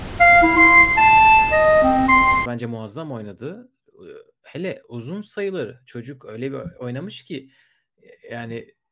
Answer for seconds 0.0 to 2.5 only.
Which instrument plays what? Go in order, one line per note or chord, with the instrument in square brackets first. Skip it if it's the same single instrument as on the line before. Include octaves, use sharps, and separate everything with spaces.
[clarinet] F5
E4
C6
A5
D#5
C4
C6